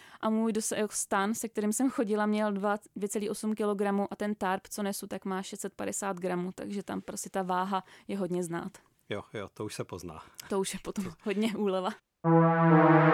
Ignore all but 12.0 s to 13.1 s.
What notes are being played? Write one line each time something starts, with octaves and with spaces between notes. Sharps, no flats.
E3
D#3